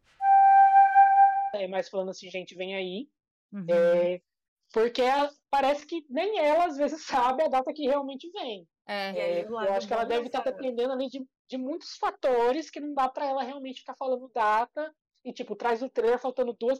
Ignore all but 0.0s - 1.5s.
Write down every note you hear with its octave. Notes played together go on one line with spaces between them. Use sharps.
G5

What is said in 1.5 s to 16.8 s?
É mais falando assim, gente, vem aí. Uhum. É, porque parece que nem ela às vezes sabe a data que realmente vem. É, é eu acho que ela deve estar dependendo ali de, de muitos fatores que não dá para ela realmente ficar falando data e tipo traz o trailer faltando duas,